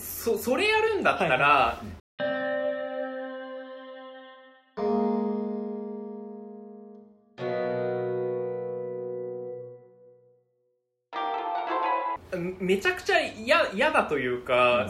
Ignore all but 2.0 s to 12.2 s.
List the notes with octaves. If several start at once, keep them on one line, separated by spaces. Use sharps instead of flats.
C4 D5
G#3 A#3
B2 F#3 A#3 B3
D#3 A#3 G4 A#4
F4 A4
A#4 F#5
E4 F#4 A4 C5
C#5 G#5 B5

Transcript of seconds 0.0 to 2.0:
そそれやるんだったら、